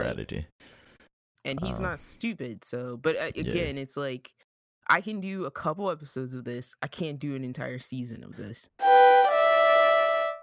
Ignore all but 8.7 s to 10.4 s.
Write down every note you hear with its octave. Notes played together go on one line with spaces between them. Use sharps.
B4 G5
D5 E5